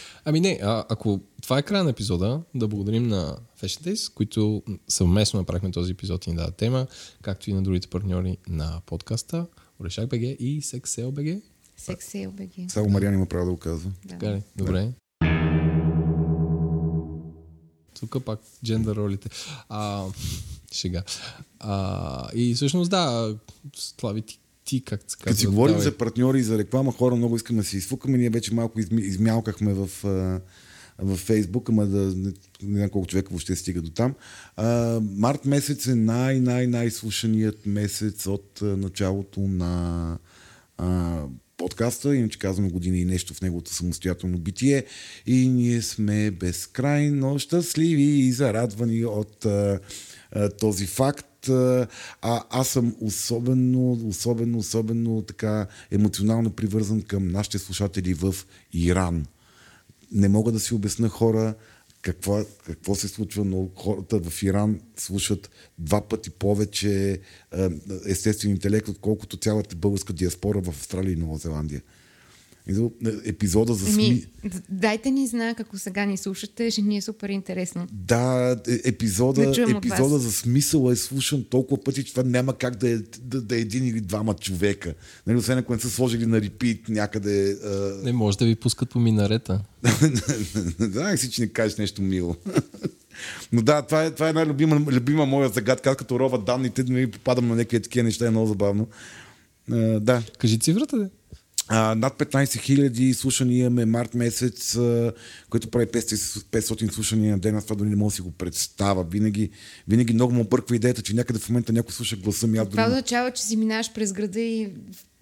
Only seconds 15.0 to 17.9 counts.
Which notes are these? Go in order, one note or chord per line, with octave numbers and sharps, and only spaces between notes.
E2 D#3